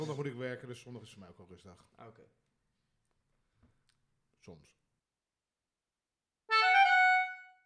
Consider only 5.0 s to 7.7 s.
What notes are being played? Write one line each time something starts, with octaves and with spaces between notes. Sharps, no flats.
A4
F#5
G5
F#5